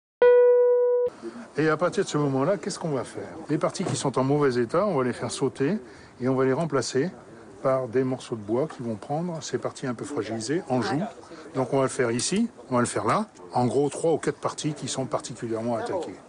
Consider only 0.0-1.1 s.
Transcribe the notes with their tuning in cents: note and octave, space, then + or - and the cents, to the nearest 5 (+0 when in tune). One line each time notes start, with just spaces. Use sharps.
B4 -15